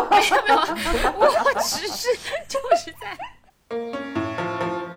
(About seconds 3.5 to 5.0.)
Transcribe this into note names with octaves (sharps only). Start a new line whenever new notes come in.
A#3
C#4
A2
F3
F3